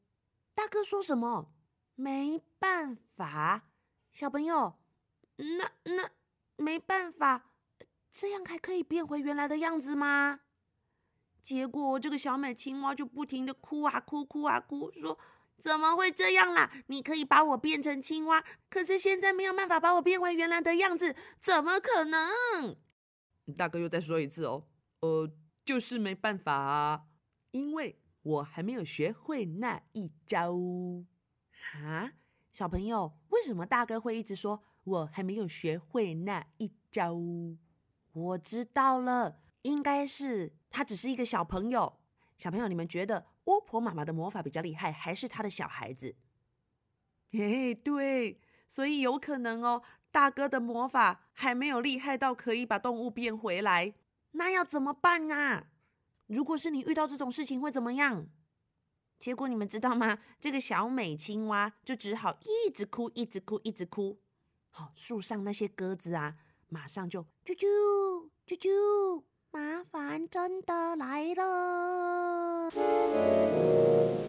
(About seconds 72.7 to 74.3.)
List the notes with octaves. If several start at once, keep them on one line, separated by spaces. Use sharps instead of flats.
D4 F4 G#4 A4
F#2 A3 D4 E4 C#5 D#5
B2 D#3 F3 F#3 G#3 A#3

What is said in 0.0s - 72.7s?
大哥说什么？没办法，小朋友，那那没办法。这样还可以变回原来的样子吗？结果这个小美青蛙就不停的哭啊哭，哭啊哭，说：“怎么会这样啦？你可以把我变成青蛙，可是现在没有办法把我变回原来的样子，怎么可能？”大哥又再说一次哦，呃，就是没办法啊，因为我还没有学会那一招。哈，小朋友，为什么大哥会一直说我还没有学会那一招？我知道了，应该是他只是一个小朋友。小朋友，你们觉得巫婆妈妈的魔法比较厉害，还是他的小孩子？嘿，对，所以有可能哦，大哥的魔法还没有厉害到可以把动物变回来。那要怎么办啊？如果是你遇到这种事情会怎么样？结果你们知道吗？这个小美青蛙就只好一直哭，一直哭，一直哭。好，树上那些鸽子啊。马上就啾啾啾啾，麻烦真的来了！